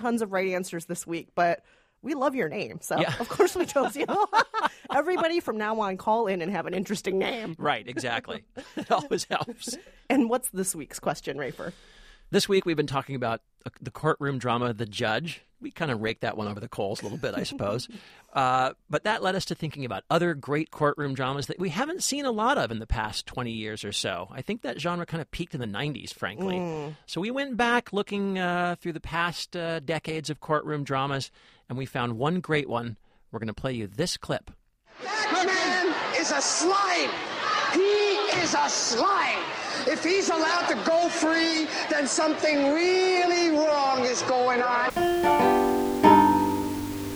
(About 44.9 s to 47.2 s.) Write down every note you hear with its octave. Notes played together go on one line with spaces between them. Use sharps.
F4
D4 D5 F5 F#5
B3 F4 G4
G2 D#4 A4